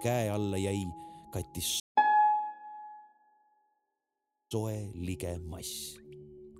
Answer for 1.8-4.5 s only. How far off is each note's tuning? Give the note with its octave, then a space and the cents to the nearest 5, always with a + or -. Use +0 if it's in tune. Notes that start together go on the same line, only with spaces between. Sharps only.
G#5 +30